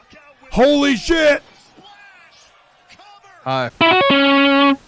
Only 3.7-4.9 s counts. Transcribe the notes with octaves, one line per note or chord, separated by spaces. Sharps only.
E4
F#4
C#5
C#4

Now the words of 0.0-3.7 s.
Holy shit! High